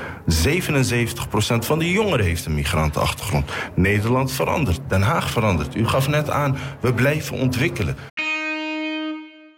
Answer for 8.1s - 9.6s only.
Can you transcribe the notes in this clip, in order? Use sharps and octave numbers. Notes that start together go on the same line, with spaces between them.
D#4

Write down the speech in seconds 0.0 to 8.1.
77% van de jongeren heeft een migrantenachtergrond. Nederland verandert, Den Haag verandert. U gaf net aan, we blijven ontwikkelen.